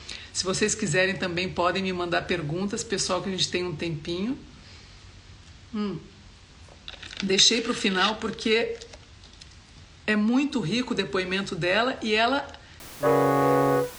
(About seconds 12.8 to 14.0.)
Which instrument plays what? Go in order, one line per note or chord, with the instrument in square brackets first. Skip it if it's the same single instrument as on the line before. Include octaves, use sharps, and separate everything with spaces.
[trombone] C#3 [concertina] F#4 G#4 [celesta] A#4 D5 [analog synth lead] B4